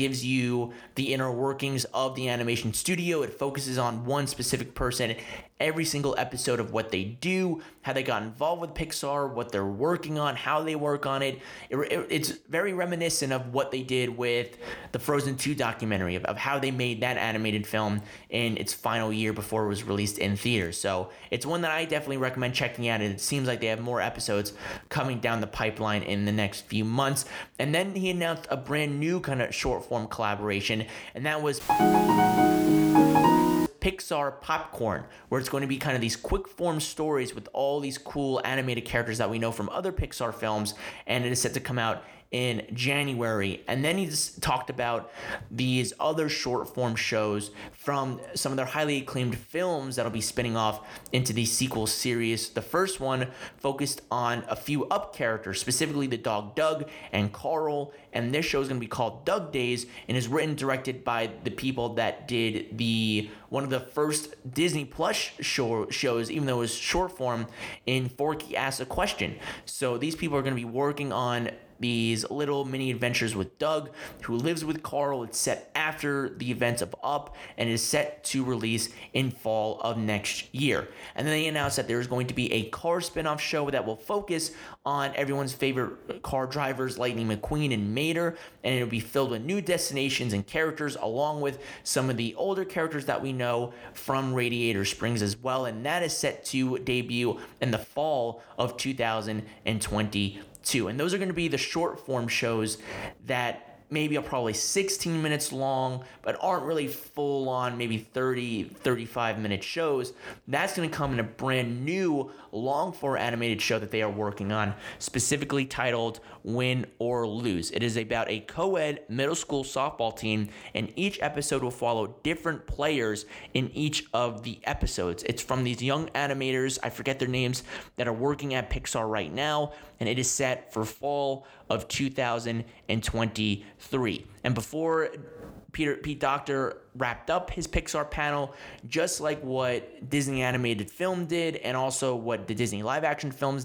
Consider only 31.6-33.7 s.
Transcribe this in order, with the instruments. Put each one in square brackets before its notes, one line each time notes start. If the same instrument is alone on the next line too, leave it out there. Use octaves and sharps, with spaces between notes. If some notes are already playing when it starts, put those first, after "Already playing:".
[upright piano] G#5
F3 G#3 D#4 F#5
G#5
A#2 F3 G#3 A#5
F#5
F3 G#3 D#4 F#5
D#3 G#3 D#4
D#3 A#3 C#4 G#5
G#5
F3 B3 D#4 A#5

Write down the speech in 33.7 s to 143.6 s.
Pixar Popcorn, where it's going to be kind of these quick form stories with all these cool animated characters that we know from other Pixar films, and it is set to come out in January. And then he's talked about these other short form shows from some of their highly acclaimed films that'll be spinning off into the sequel series. The first one focused on a few up characters, specifically the dog Doug and Carl. And this show is going to be called Doug Days and is written directed by the people that did the one of the first Disney Plus show, shows, even though it was short form, in Forky Asks a Question. So these people are going to be working on these little mini adventures with Doug, who lives with Carl. It's set after the events of Up and is set to release in fall of next year. And then they announced that there's going to be a car spin-off show that will focus on everyone's favorite car drivers, Lightning McQueen and Mater, and it'll be filled with new destinations and characters, along with some of the older characters that we know from Radiator Springs as well. And that is set to debut in the fall of 2020 too. And those are going to be the short form shows that maybe are probably 16 minutes long, but aren't really full on, maybe 30, 35 minute shows. That's going to come in a brand new long form animated show that they are working on, specifically titled Win or Lose. It is about a co ed middle school softball team, and each episode will follow different players in each of the episodes. It's from these young animators, I forget their names, that are working at Pixar right now, and it is set for fall of 2023. And before Peter Pete Docter wrapped up his Pixar panel, just like what Disney animated film did, and also what the Disney live action films